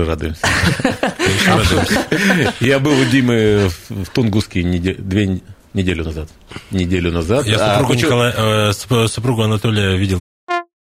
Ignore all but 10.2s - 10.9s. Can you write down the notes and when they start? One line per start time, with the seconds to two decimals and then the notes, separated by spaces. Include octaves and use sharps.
10.49 F4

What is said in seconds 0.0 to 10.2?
радуемся. Я был у Димы в Тунгуске две неделю назад. Неделю назад. Я А, супругу, Николая- э, суп- супругу Анатолия видел